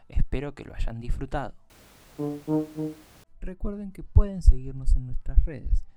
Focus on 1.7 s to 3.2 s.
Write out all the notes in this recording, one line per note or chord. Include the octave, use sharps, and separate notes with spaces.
D3
D#3
D#3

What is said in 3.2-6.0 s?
Recuerden que pueden seguirnos en nuestras redes.